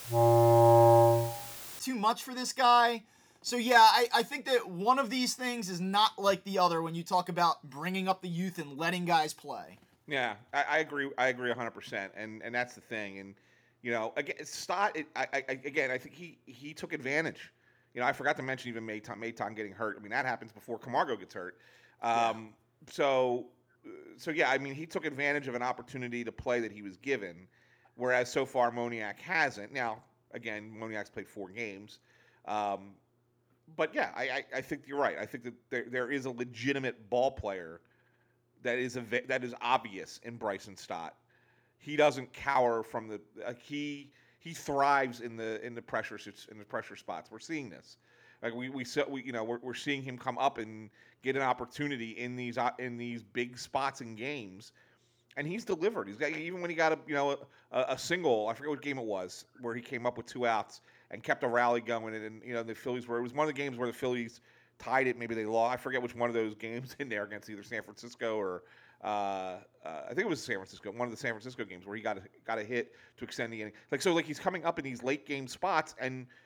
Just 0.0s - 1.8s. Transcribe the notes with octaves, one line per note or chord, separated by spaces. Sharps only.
A#2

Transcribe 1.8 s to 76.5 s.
too much for this guy. So, yeah, I, I think that one of these things is not like the other when you talk about bringing up the youth and letting guys play. Yeah, I, I agree. I agree 100, percent and and that's the thing. And you know, again, Stott. It, I, I, again, I think he he took advantage. You know, I forgot to mention even Maton, Maton getting hurt. I mean, that happens before Camargo gets hurt. Um, So, so yeah, I mean, he took advantage of an opportunity to play that he was given, whereas so far Moniak hasn't. Now, again, Moniak's played four games. Um, but yeah, I, I, I think you're right. I think that there, there is a legitimate ball player that is a, that is obvious in Bryson Stott. He doesn't cower from the like he he thrives in the in the pressure in the pressure spots. We're seeing this. Like we we, we you know we're, we're seeing him come up and get an opportunity in these in these big spots in games, and he's delivered. He's got even when he got a you know a, a single. I forget what game it was where he came up with two outs and kept a rally going. And, and you know the Phillies were it was one of the games where the Phillies tied it. Maybe they lost. I forget which one of those games in there against either San Francisco or uh, uh, I think it was San Francisco. One of the San Francisco games where he got a, got a hit to extend the inning. Like so, like he's coming up in these late game spots and